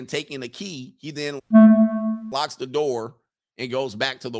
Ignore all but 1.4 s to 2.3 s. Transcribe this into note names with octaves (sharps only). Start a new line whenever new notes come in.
A3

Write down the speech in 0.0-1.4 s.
and taking a key. He then